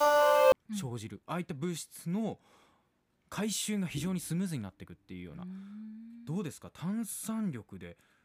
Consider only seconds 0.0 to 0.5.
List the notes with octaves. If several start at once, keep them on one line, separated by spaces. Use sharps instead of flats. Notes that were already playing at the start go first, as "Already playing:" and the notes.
Already playing: D4
C5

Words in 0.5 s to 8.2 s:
生じる、ああいった物質の回収が非常にスムーズになっていくっていうような、どうですか？炭酸力で